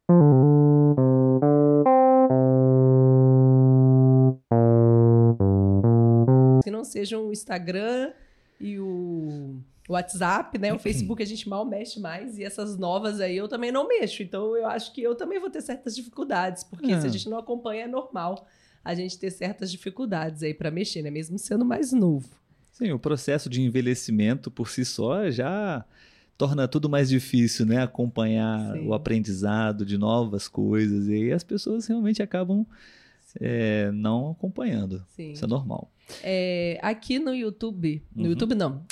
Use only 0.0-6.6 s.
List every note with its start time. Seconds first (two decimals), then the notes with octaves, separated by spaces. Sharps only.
0.09 F3
0.21 D3
0.32 C3
0.43 D3
0.97 C3
1.42 D3
1.86 C4
2.30 C3
4.51 A#2
5.40 G2
5.83 A#2
6.27 C3